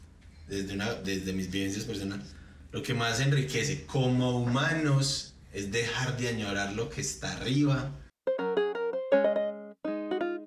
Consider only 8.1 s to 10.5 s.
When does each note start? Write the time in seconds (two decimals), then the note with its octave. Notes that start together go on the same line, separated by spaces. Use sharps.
8.27 C5
8.38 F#3 C#4 A#4
8.57 G#4
8.75 A#4
8.93 C5
9.12 G#3 C#4 C#5
9.24 D#5
9.36 D#5
9.84 G#3 D#4
10.11 F#4
10.21 F4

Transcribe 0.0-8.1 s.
desde, una, desde mis vivencias personales, lo que más enriquece como humanos es dejar de añorar lo que está arriba